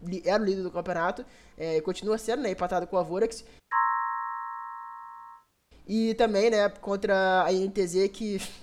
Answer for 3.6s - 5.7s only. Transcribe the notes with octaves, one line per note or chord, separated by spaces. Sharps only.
A#5 C6 C#6 E6 G#6 A#6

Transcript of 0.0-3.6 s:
era o líder do campeonato, é, continua sendo, né, empatado com a Vorax,